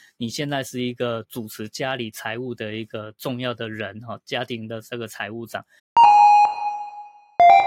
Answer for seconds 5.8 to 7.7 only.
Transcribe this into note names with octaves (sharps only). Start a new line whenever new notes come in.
A#5
G#5
F5
G5